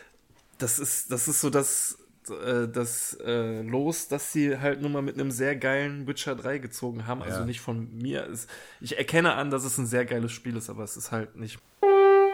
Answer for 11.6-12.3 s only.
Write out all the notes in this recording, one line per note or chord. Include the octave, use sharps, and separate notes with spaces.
G4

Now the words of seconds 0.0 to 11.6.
Das ist, das ist so das, äh, das äh, Los, dass sie halt nur mal mit einem sehr geilen Witcher 3 gezogen haben. Also Ja. nicht von mir. Es, ich erkenne an, dass es ein sehr geiles Spiel ist, aber es ist halt nicht